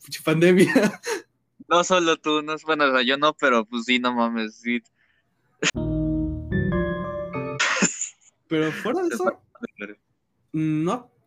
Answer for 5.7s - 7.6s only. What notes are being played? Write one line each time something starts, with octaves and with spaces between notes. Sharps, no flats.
A1 D#2 A#2 D#4
G#1 C#2 G2 E3 F#3 A6
F3 D5 C6 G#6
D5
C3 A4 D5 D#6 C#7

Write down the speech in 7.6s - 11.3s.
Pero fuera de eso, no.